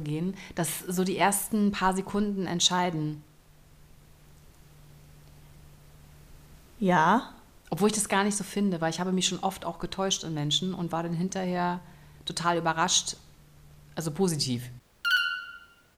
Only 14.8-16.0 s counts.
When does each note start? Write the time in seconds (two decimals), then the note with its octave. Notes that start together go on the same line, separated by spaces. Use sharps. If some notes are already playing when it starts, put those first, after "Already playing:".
15.05 F6
15.11 F#6
15.17 F6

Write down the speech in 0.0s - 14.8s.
gehen, dass so die ersten paar Sekunden entscheiden. Ja. Obwohl ich das gar nicht so finde, weil ich habe mich schon oft auch getäuscht in Menschen und war dann hinterher total überrascht, also positiv